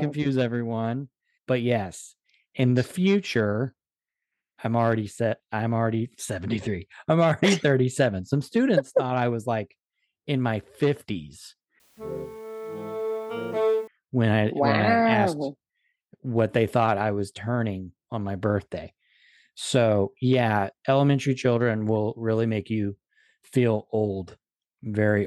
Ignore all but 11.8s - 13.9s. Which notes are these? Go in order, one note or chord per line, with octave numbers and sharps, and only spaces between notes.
D2 C3 F3 A3
G#2 E3
A2 F3 A#3
A3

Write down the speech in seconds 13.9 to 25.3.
when I wow. when I asked what they thought I was turning on my birthday. So yeah, elementary children will really make you feel old, very